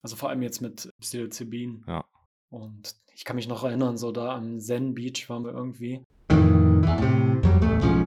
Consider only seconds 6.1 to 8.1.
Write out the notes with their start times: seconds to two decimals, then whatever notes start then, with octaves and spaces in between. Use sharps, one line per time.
6.30 F2 A2 D#3 E3
6.83 E2 E3
6.98 A2 C3
7.43 F2 F#3 G3
7.61 D1 A1 E2 A3
7.81 B1 G#2 F3 C#4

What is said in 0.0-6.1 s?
Also vor allem jetzt mit Psilocybin. Ja. Und ich kann mich noch erinnern, so da am Zen Beach waren wir irgendwie.